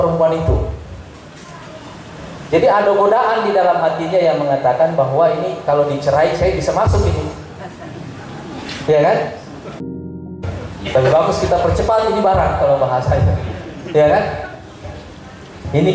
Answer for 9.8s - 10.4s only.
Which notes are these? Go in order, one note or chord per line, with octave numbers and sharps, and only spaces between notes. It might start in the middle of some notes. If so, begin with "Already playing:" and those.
Already playing: F2 C3 D#3 F#3 A#4
F2
F#3